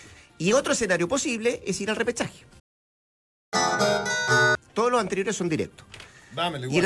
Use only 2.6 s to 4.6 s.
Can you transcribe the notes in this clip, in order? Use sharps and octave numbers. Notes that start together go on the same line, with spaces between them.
F2 E3 B3 F#5 A5 B5
D#2 G#3 D#4 A#4 F5 D#6
B4 A#5
B2 B3 A4 A#5